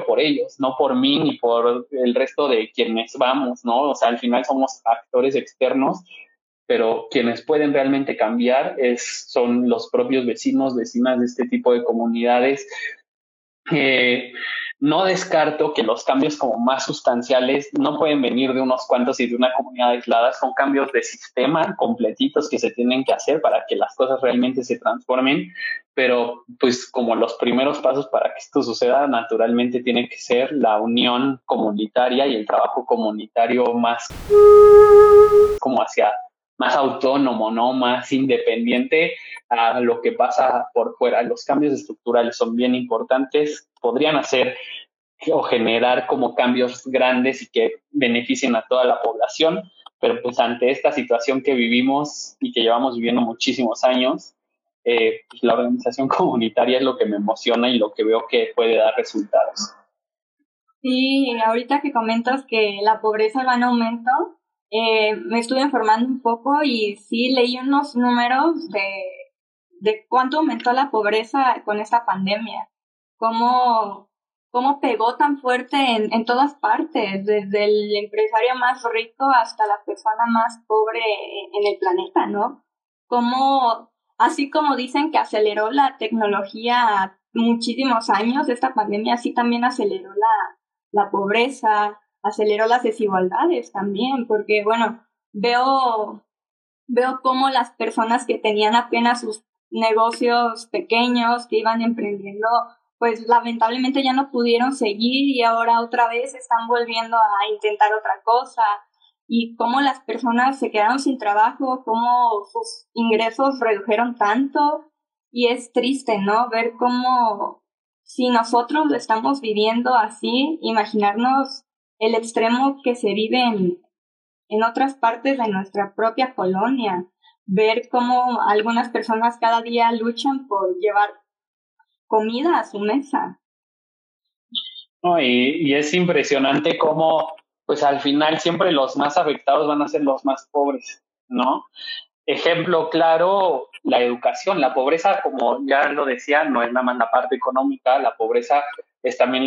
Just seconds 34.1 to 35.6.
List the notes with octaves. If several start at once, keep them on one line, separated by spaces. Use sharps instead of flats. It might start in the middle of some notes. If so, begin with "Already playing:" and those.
G#4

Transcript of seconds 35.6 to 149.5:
como hacia más autónomo, ¿no? Más independiente a lo que pasa por fuera. Los cambios estructurales son bien importantes, podrían hacer o generar como cambios grandes y que beneficien a toda la población, pero pues ante esta situación que vivimos y que llevamos viviendo muchísimos años, eh, pues la organización comunitaria es lo que me emociona y lo que veo que puede dar resultados. Sí, ahorita que comentas que la pobreza va en aumento, eh, me estuve informando un poco y sí leí unos números de, de cuánto aumentó la pobreza con esta pandemia, cómo, cómo pegó tan fuerte en, en todas partes, desde el empresario más rico hasta la persona más pobre en el planeta, ¿no? Cómo, así como dicen que aceleró la tecnología muchísimos años, esta pandemia sí también aceleró la, la pobreza, aceleró las desigualdades también, porque bueno, veo, veo cómo las personas que tenían apenas sus negocios pequeños, que iban emprendiendo, pues lamentablemente ya no pudieron seguir y ahora otra vez están volviendo a intentar otra cosa. Y cómo las personas se quedaron sin trabajo, cómo sus ingresos redujeron tanto. Y es triste, ¿no? Ver cómo si nosotros lo estamos viviendo así, imaginarnos el extremo que se vive en, en otras partes de nuestra propia colonia, ver cómo algunas personas cada día luchan por llevar comida a su mesa. y, y, es impresionante cómo, pues al final siempre los más afectados van a ser los más pobres, ¿no? Ejemplo claro, la educación. La pobreza, como ya lo decía, no es nada más la parte económica, la pobreza es también